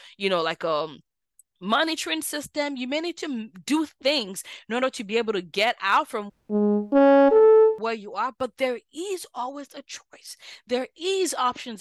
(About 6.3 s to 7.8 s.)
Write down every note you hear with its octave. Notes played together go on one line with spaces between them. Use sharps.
G#3
C#4
A4